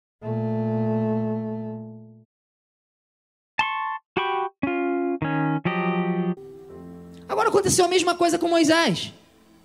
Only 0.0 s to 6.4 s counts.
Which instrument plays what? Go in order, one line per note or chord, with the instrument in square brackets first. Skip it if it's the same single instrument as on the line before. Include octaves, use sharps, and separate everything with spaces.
[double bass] A#2 A3
[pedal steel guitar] A5 C6 C#6
F#4 G4 G5 B5 C#6
C#4 F4
D#3 C#4
F3 F#3 G4 D#5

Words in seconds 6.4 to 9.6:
Agora aconteceu a mesma coisa com Moisés.